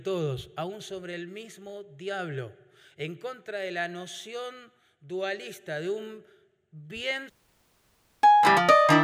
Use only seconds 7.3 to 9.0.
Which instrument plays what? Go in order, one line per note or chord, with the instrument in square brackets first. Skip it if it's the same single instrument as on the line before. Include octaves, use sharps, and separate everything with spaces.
[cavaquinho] G#5
[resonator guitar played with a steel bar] F2 A2 G3
F3
[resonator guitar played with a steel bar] D5 [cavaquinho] D#5
[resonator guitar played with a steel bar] D#3 D4 E4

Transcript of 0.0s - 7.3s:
todos, aún sobre el mismo diablo, en contra de la noción dualista de un bien